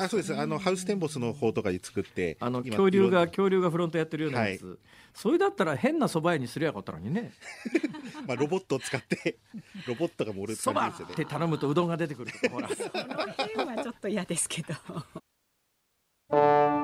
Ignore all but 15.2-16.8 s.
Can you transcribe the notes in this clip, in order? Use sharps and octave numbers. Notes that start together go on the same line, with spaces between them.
D3 D4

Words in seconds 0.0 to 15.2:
あそうです。あの、ハウステンボスの方とかに作って、あの、今恐竜が、恐竜がフロントやってるようなやつ。はそれだったら変な蕎麦屋にすりゃよかったのにね。まあ、ロボットを使って、ロボットが盛るって蕎感じですよね。麦って頼むとうどんが出てくるとか、ほら。この辺はちょっと嫌ですけど。